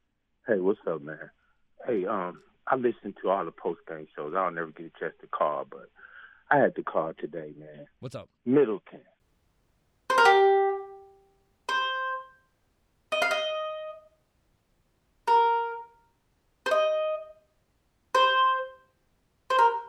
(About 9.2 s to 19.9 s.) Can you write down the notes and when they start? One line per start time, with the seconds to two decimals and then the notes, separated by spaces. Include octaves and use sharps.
10.10 C5
10.18 A#4
10.25 G4
11.69 C5
13.12 D#5
13.22 F5
13.31 D#5
15.27 A#4
16.66 C5
16.71 D#5
18.15 C5
19.50 C5
19.59 A#4